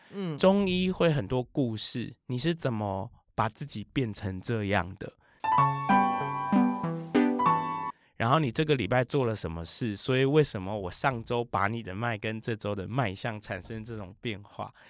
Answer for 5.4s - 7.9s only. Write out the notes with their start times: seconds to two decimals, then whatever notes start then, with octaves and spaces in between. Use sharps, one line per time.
5.44 A5
5.52 B5
5.58 C#3 A5 C#6
5.89 G3 B3 G5 B5
6.20 C#3
6.52 G3 B3
6.84 E3
7.15 B3 D4 G4
7.39 B5
7.46 E3 A5 C#6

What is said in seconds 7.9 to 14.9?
然后你这个礼拜做了什么事，所以为什么我上周把你的脉跟这周的脉象产生这种变化？